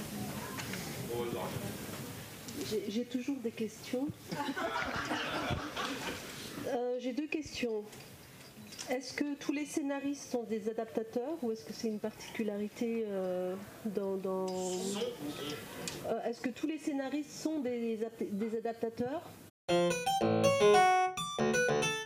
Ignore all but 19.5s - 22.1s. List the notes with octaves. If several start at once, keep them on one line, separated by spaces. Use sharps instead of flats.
F3
B4
G5
A1
C#5
G#3
F#4
D6
D2
B4
D2
A4